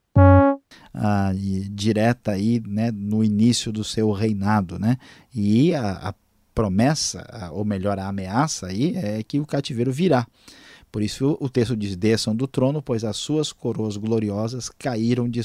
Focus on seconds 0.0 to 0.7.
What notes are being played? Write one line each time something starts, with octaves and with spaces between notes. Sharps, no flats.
F#2 C#4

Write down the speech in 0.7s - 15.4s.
ah, direta aí, né, no início do seu reinado. Né? E a, a promessa, ou melhor, a ameaça aí é que o cativeiro virá. Por isso o texto diz: desçam do trono, pois as suas coroas gloriosas caíram de